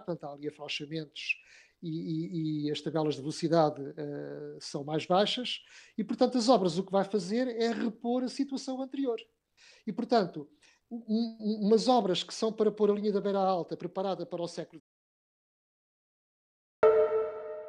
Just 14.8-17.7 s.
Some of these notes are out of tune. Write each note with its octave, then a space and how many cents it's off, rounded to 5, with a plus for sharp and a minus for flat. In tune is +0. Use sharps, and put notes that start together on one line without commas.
A4 +0 D#5 -10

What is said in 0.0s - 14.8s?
portanto, há ali afrouxamentos e, e, e, as tabelas de velocidade uh, são mais baixas, e portanto, as obras o que vai fazer é repor a situação anterior. E portanto, umas obras que são para pôr a linha da beira alta preparada para o século